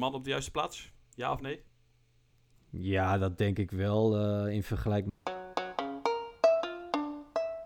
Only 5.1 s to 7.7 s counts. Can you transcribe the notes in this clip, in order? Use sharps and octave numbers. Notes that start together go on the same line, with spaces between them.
F#3
F#3
C#3
A#4
E5
F4
D4
E5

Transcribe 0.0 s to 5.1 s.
man op de juiste plaats? Ja of nee? Ja, dat denk ik wel. Uh, in vergelijking